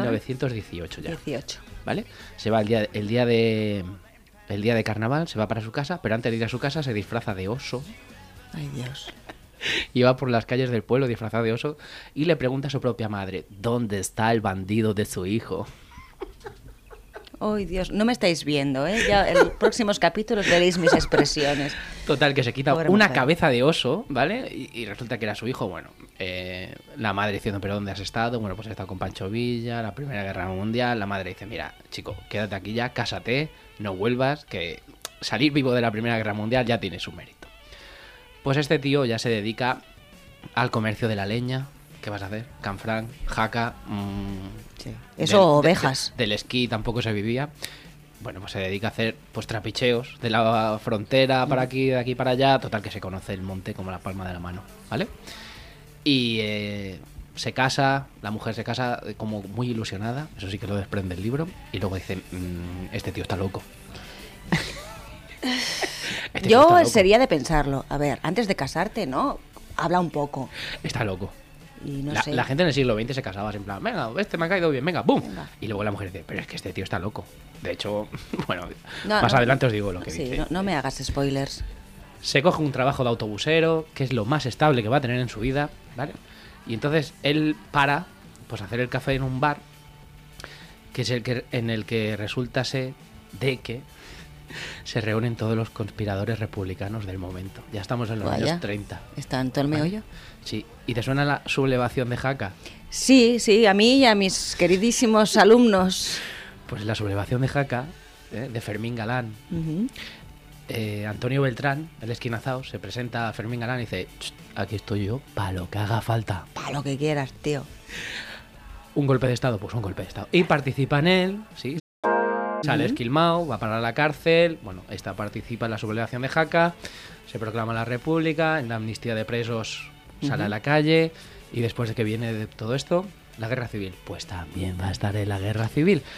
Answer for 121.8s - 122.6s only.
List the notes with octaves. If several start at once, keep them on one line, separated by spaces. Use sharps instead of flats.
G#3 A#3 F4 C5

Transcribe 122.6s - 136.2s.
Sale Ujú. esquilmado, va para la cárcel, bueno, esta participa en la sublevación de Jaca, se proclama la República, en la amnistía de presos sale a la calle, y después de que viene de todo esto, la guerra civil, pues también va a estar en la guerra civil.